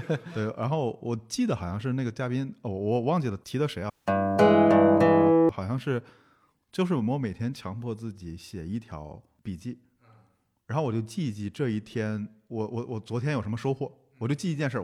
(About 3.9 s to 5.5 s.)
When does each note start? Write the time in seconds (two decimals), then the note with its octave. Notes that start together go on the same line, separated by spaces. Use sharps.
4.08 G2
4.39 E3 G#3
4.70 G2
5.00 E3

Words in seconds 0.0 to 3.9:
对，然后我记得好像是那个嘉宾，哦，我忘记了提的谁啊？